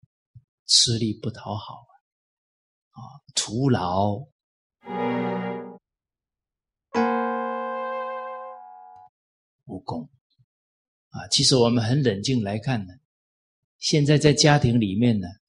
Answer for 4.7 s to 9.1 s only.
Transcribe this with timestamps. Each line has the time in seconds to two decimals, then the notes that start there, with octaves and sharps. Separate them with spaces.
4.86 B2 F#3 G3 B3 G#4 A#4
6.95 A#3 C5 F#5 G#5 B5